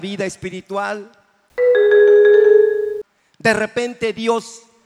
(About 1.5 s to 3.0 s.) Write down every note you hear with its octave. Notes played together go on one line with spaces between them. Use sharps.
B4
G#4
G#4
G#4
G#4
A4
G#4